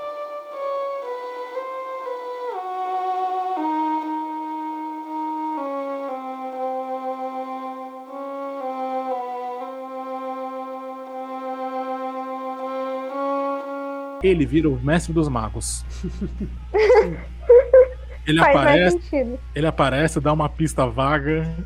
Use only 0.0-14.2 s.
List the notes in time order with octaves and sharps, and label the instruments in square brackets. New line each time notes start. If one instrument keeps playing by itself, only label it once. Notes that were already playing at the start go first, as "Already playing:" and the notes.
Already playing: [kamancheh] D5
C#5
B4
C5
B4
F#4
D#4
D#4
D#4
C#4
C4
C4
C#4
C4
B3
C4
C4
C4
C#4
C#4